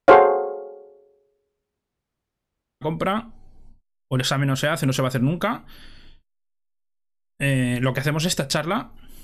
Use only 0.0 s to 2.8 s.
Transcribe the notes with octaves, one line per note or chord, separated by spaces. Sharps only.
F#4 G#4 A4 C5 C#5 F5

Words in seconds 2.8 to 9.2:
compra, o el examen no se hace, no se va a hacer nunca, eh, lo que hacemos es tacharla